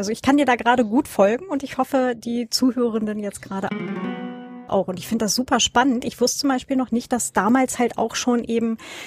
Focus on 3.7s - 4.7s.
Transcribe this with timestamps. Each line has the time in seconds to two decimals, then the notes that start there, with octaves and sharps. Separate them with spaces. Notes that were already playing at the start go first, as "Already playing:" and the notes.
3.71 G#3
3.79 F3
3.88 G3
3.96 F#3
4.04 B3